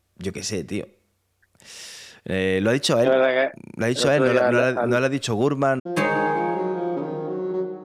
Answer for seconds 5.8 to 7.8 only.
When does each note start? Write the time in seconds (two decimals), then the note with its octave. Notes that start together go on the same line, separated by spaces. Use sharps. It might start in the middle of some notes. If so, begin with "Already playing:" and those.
5.85 F3
5.96 D#3 G#3 D#4 G#4 C#5
6.16 D#3
6.36 F3
6.56 F#3
6.75 F3
6.96 C#3
7.01 D#3
7.28 F#3
7.53 F#3